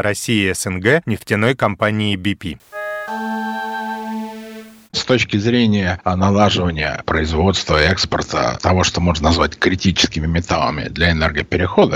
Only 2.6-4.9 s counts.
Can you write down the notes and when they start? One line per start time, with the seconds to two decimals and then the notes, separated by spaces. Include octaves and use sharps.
2.73 G#4 D#5
3.08 A3 G5 A5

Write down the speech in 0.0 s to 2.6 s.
России и СНГ нефтяной компании BP.